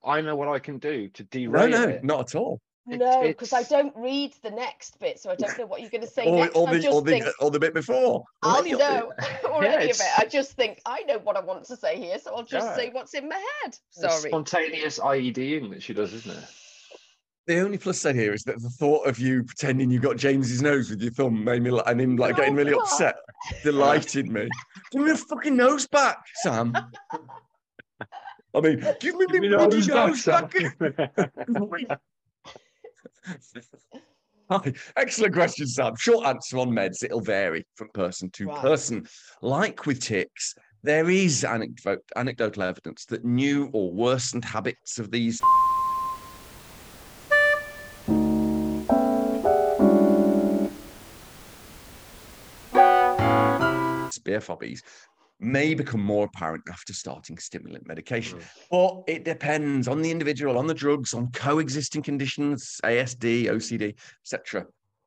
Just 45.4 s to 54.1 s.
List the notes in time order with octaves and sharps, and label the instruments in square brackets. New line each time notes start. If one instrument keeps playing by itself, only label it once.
[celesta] C6
[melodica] D5
[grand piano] D2 D#4
A3 B3 C#4 A4 E5 G5
G4 G#4 D5 E5 F#5
G3 G#3 C#4 D4 E4 F#4
[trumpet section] B3 [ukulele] F#4 C#5 G5
[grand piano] A2 F5 [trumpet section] B3 C#4
[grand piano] C3 B5 F6 [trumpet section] E4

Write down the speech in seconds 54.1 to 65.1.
spear may become more apparent after starting stimulant medication. Hmm. But it depends on the individual, on the drugs, on coexisting conditions, ASD, OCD, etc.